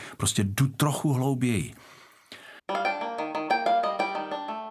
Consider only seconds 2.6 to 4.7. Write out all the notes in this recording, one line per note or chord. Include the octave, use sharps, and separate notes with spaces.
G3
F5
D4 G5
A#3
D#3
D#3
A#3 G5
G3 F5
G3 D#5
G3 G5
D#3
D4
A3